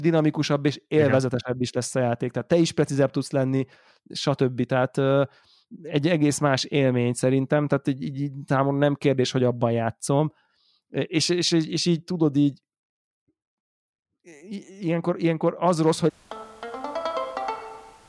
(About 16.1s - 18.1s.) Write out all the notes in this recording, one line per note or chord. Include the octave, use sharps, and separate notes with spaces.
A3
A#3
C4
D4
E4
E4
C5
G4
A4